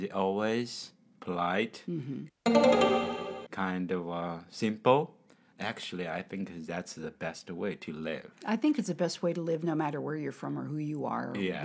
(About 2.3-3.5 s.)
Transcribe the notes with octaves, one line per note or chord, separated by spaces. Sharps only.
A#3
D4
C4
G#4
G4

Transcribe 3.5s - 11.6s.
kind of uh, simple. Actually, I think that's the best way to live. I think it's the best way to live no matter where you're from or who you are or Yes.